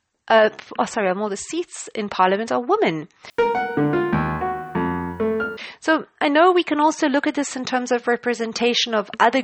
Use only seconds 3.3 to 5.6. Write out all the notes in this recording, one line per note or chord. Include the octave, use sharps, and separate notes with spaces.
A#4
F#5
D3
F4
D#2
F#4
F2
A3
F6